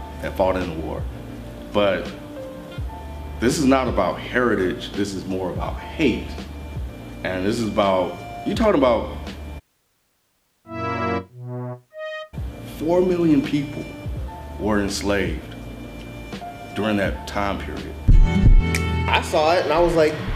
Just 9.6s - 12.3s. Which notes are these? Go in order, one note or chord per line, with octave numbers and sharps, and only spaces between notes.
F#2 A#2 A#3 E4 E5
B2
D#5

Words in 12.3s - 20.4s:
four million people were enslaved during that time period. I saw it and I was like,